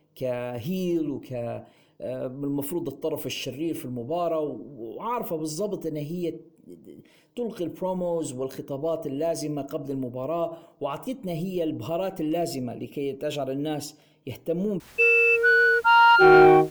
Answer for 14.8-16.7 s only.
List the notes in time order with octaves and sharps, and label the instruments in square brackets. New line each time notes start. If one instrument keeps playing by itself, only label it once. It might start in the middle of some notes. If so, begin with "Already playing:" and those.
[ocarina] A#4 [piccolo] E7
[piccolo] F#6
[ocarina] A#5 [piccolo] F6
[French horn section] D#3 F#4 [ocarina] G5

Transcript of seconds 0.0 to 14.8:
ك heel وك آه، المفروض الطرف الشرير في المباراة وعارفة بالضبط إن هي تلقي ال promos والخطابات اللازمة قبل المباراة وعطيتنا هي البهارات اللازمة لكي تجعل الناس يهتمون